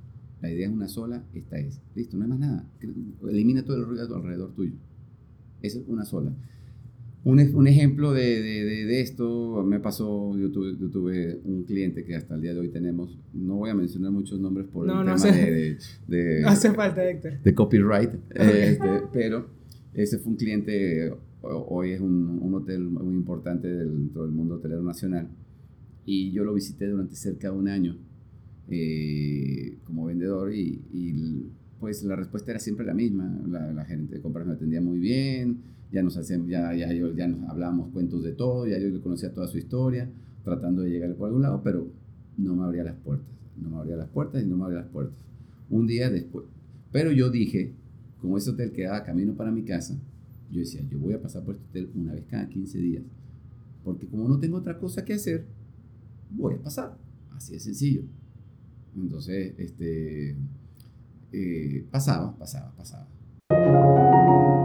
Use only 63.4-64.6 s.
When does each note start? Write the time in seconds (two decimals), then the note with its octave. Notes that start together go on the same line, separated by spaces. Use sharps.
63.50 F3 D#5
63.66 C#3
63.74 F5
63.81 C#3
63.96 C4 F#5
64.12 F3 A#5
64.27 C#3 A#5
64.43 C#3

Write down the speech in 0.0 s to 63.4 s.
La idea es una sola, esta es. Listo, no hay más nada. Elimina todo el ruido alrededor tuyo. Esa es una sola. Un, un ejemplo de, de, de, esto me pasó, yo tuve, yo tuve, un cliente que hasta el día de hoy tenemos, no voy a mencionar muchos nombres por el tema de, Hace falta, Héctor. De copyright, este, pero ese fue un cliente hoy es un, un, hotel muy importante dentro del mundo hotelero nacional. Y yo lo visité durante cerca de un año eh, como vendedor y, y, pues la respuesta era siempre la misma. La, la gente de compras me atendía muy bien, ya nos, hacían, ya, ya, ya nos hablábamos cuentos de todo, ya yo le conocía toda su historia, tratando de llegar por algún lado, pero no me abría las puertas, no me abría las puertas y no me abría las puertas. Un día después, pero yo dije, como ese hotel quedaba camino para mi casa, yo decía, yo voy a pasar por este hotel una vez cada 15 días. Porque como no tengo otra cosa que hacer, voy a pasar. Así de sencillo. Entonces, este, eh, pasaba, pasaba, pasaba.